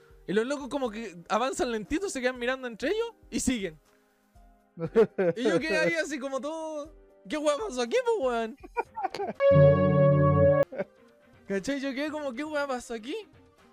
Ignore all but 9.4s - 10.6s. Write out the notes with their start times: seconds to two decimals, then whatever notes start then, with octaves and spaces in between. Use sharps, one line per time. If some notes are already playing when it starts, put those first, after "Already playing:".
Already playing: C#5
9.51 F#2 D3
10.47 D3